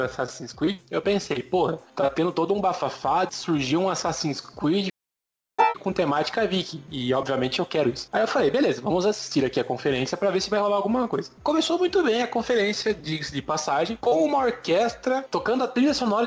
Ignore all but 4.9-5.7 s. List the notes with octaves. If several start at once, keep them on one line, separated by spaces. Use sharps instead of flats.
A#4 E5 G5 A5